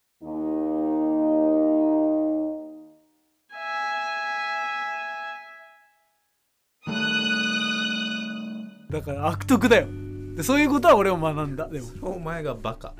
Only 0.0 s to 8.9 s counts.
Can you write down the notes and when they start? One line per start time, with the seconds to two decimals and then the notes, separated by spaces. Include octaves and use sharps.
0.23 D#2 D#4
3.55 E5 G#5
6.87 D#3 G3 A3 D#6 F#6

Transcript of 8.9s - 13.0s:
だから悪徳だよ。でそういうことは俺も学んだでも。お前がバカ。